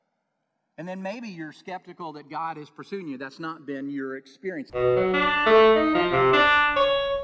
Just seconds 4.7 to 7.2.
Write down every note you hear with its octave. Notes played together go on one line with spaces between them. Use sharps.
B2
F#3
D4
A3
D#4
F3
C3
D4
C#5